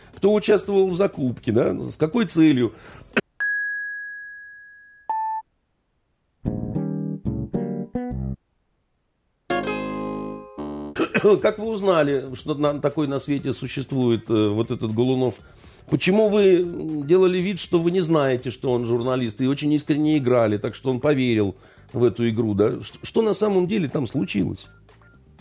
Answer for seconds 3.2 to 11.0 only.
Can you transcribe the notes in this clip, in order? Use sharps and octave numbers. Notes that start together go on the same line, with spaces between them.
G#6
A5
D#1 A#1 G#2
D#3 G3 C#4
C2 A2 C#3
D3 F#3 G3 A#3
B3
C2
G#1 F4 C#5
G#4 C5
D2